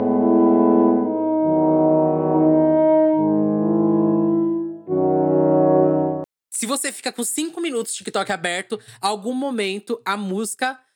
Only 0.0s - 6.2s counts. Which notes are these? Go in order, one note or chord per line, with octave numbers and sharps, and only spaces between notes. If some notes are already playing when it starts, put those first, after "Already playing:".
Already playing: A2 G#3 B3
E4
D#4
E2 D#3 F#3
D#4
G#2 D#3 G#3
E4
F#2 D#3 F#3 C#4 F#4
F#4
F#4